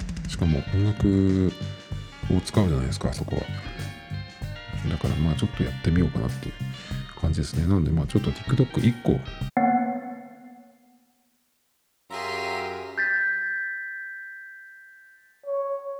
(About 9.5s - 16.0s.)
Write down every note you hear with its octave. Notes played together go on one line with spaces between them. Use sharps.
A#3 B3 C#5 F#5 A6 C7
F#2 F4 G4 G#4 E5 A#5 B6 D#7
G6 A6 B6
C#5